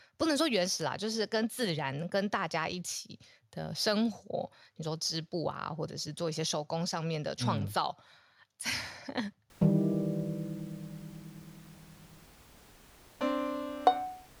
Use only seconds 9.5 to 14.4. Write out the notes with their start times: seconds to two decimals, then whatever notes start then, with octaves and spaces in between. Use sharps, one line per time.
9.61 D#3 E3 G3
13.21 C4 D4
13.87 F#5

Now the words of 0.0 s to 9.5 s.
不能说原始啦，就是跟自然跟大家一起。的生活，你说织布啊，或者是做一些手工上面的创造，嗯、